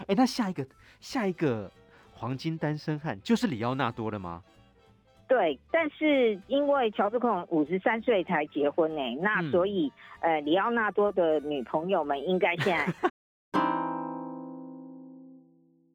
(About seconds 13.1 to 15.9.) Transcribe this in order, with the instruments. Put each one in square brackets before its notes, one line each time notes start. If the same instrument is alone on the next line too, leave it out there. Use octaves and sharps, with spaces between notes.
[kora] E3 C4 D4 D#4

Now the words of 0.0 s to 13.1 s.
哎，那下一个下一个黄金单身汉就是李奥纳多了吗？对，但是因为乔治克隆五十三岁才结婚呢，那所以、嗯、呃，里奥纳多的女朋友们应该现在